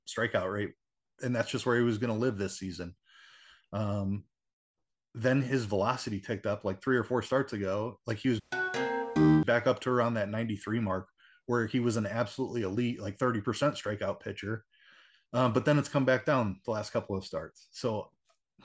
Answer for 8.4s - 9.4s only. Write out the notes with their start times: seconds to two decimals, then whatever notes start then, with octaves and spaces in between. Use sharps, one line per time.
8.52 F#4
8.74 A#3 C4
9.16 D#2 G4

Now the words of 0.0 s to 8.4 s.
strikeout rate. And that's just where he was going to live this season. Um, then his velocity ticked up like three or four starts ago. Like he was